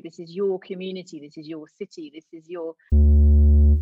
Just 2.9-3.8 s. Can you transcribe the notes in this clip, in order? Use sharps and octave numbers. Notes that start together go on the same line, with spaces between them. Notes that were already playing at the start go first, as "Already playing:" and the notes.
D2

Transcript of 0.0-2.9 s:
This is your community. This is your city. This is your